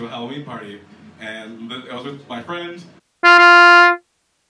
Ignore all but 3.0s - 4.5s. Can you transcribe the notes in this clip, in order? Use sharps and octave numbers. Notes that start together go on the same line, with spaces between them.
F4
F4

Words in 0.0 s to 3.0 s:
a Halloween party and I was with my friend